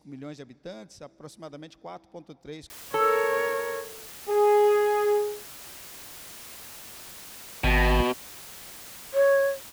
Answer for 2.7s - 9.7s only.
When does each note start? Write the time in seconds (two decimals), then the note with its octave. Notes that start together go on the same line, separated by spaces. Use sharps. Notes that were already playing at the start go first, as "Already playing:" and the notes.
2.94 A4 A#4 C#5
4.29 G#4
7.64 G#1 B2
9.14 C#5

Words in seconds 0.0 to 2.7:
milhões de habitantes, aproximadamente 4,3,